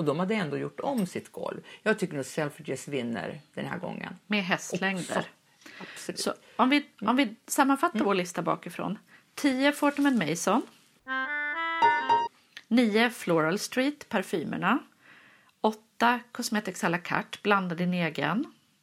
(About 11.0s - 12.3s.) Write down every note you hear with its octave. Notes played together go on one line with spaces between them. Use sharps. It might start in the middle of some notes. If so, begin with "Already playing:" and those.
C4
D4
E4
D4 A#5
C4
A#5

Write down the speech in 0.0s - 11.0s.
de hade ändå gjort om sitt golv. Jag tycker nog Selfridges vinner den här gången. Med hästlängder. Absolut. Så om vi, om vi sammanfattar vår lista bakifrån. 10 Fortnum Mason.